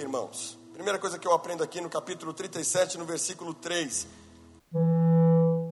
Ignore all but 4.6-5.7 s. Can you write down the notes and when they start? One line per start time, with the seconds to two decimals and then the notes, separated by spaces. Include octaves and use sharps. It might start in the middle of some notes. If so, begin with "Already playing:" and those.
4.74 E3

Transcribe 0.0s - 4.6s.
irmãos? Primeira coisa que eu aprendo aqui no capítulo 37, no versículo 3.